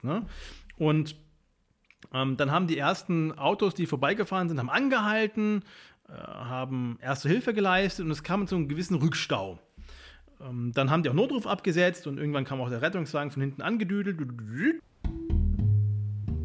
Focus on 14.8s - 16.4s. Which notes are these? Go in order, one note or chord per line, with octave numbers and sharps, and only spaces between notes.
E4
D#1
G#2
D#2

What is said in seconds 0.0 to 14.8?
Ne? Und ähm, dann haben die ersten Autos, die vorbeigefahren sind, haben angehalten, äh, haben erste Hilfe geleistet und es kam zu einem gewissen Rückstau. Ähm, dann haben die auch Notruf abgesetzt und irgendwann kam auch der Rettungswagen von hinten angedüdelt.